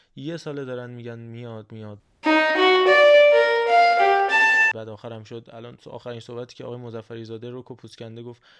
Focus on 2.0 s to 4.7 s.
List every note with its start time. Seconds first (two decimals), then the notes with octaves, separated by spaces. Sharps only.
2.24 D#4
2.57 F#4
2.87 D5
3.32 A#4
3.68 F5
3.99 G4
4.30 A5